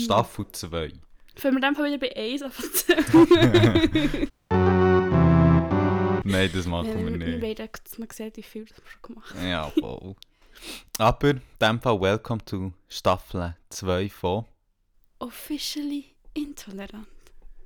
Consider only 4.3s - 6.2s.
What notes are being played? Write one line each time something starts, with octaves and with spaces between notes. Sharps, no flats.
F#2 F#3 A4
G4
F#4
E2 C3 E3
G2 F#3 D4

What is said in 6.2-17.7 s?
Nein, das machen Ja, wir wir, wir nicht. beide, dass man sieht, wie viel das wir schon gemacht haben. Ja, voll. Aber in dem Fall welcome to Staffel 2 von Officially intolerant.